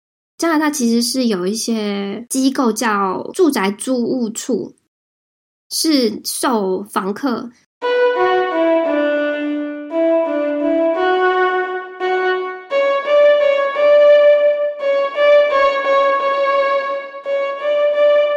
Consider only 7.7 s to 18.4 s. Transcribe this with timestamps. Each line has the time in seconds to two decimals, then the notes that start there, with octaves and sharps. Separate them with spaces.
7.82 B4
8.17 F#4
8.52 E4
8.86 D4
9.92 E4
10.26 D4
10.61 E4
10.96 F#4
12.01 F#4
12.71 C#5
13.06 D5
13.41 C#5
13.76 D5
14.81 C#5
15.15 D5
15.51 C#5
15.85 C#5
16.21 C#5
17.25 C#5
17.60 D5
17.94 D5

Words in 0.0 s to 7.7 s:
加拿大其实是有一些机构叫住宅租务处，是受房客。